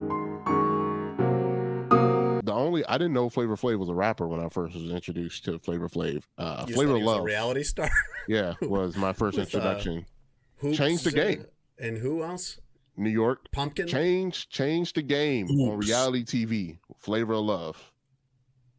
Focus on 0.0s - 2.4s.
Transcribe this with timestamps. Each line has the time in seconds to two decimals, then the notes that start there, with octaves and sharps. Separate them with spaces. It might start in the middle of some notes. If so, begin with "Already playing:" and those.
Already playing: F#2 D#3 G#3
0.10 C6
0.46 F#2 D#3 G#3 C#6
1.19 C3 F#3 A#3
1.91 C3 F#3 A#3 D#6